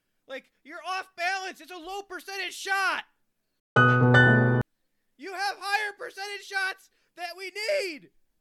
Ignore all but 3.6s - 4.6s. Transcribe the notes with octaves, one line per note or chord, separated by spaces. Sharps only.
B2 D#6 F#6
B2
F#6 A6
A3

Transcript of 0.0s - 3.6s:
Like you're off balance. It's a low percentage shot.